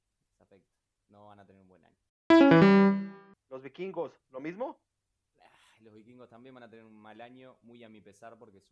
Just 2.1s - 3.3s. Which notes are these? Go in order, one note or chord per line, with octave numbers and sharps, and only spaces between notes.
E4
C#4
E3
G3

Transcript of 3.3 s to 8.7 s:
Los vikingos, ¿lo mismo? los vikingos también van a tener un mal año, muy a mi pesar, porque es